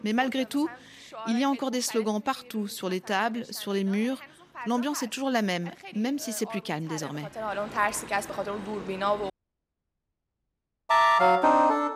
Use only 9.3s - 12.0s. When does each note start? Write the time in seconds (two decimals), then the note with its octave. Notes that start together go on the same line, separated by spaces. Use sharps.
10.90 E5 A5 A#5 D6
11.20 F#3 F5
11.43 C4 D4 D#4
11.69 D4 A4